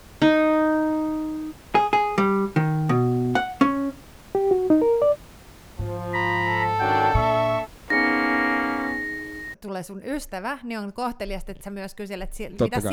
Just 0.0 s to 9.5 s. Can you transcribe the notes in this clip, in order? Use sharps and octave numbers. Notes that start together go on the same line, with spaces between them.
D#4
G#4
G#4
G3
D#3
B2
F#5
C#4
G4
F#4
D#4
A#4
D5
G#2 F3
A#5 B5
A4
D#3 C#4 D4 F#4 G5
A#2 D4 E5 C#6
A#3 B3 C#4 D#4 G#4 A#6 C#7